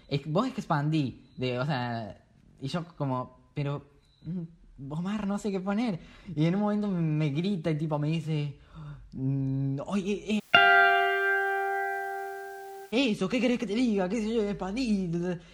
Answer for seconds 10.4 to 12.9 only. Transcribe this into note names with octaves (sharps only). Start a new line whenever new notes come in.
G4 F5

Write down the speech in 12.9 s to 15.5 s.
¿es eso? ¿Qué querés que te diga? ¿Qué sé yo? Expandí.